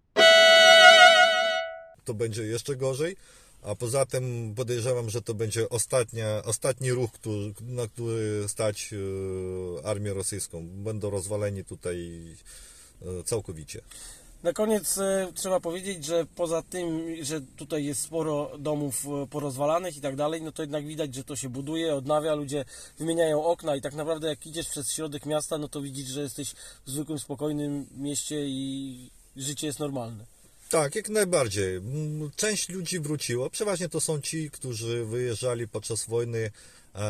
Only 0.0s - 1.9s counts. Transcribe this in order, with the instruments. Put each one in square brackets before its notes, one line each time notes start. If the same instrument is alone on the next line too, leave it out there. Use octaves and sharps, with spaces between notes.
[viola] E5 F#5